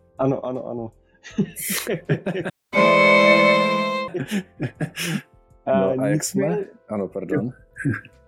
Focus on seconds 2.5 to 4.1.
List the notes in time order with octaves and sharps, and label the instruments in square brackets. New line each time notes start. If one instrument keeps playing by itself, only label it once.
[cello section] E3 G#3 A3 [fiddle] C5 [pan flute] D5 [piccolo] C#7